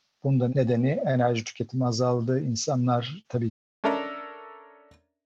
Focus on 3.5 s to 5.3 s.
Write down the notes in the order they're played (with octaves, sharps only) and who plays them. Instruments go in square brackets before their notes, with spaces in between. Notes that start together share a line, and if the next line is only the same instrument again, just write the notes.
[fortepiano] C#4 D4 A4 A#4 E5 A#5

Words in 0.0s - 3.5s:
Bunun nedeni enerji tüketimi azaldı. İnsanlar tabii